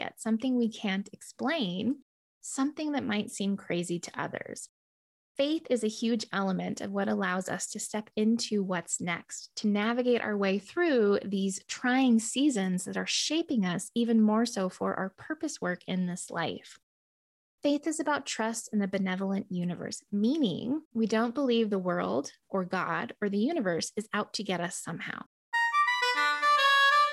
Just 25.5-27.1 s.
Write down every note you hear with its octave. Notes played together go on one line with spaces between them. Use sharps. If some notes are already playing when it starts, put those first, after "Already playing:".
A#5
D6
B5
B4
D4
D5
C#5
D5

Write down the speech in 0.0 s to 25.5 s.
yet, something we can't explain, something that might seem crazy to others. Faith is a huge element of what allows us to step into what's next, to navigate our way through these trying seasons that are shaping us even more so for our purpose work in this life. Faith is about trust in the benevolent universe, meaning we don't believe the world or God or the universe is out to get us somehow.